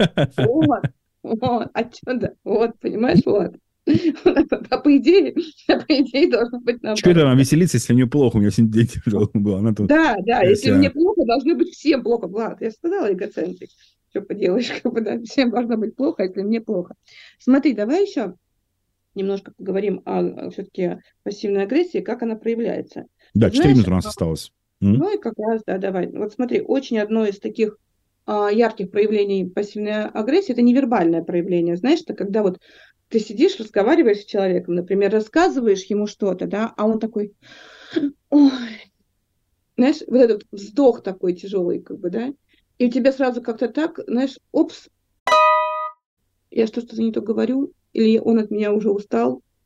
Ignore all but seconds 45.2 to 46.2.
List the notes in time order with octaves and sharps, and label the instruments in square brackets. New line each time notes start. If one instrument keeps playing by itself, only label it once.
[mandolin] D#5 B5